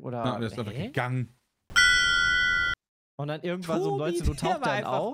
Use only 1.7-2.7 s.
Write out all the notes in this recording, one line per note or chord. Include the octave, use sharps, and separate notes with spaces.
F6 F#6 B6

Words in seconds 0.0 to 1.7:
Oder. Ja, der ist einfach hä? gegangen.